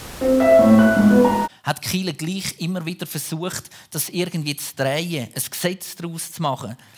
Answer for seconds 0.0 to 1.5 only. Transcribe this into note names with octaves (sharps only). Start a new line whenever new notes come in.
C4
E5
A2
F#6
G#2
B3
A#5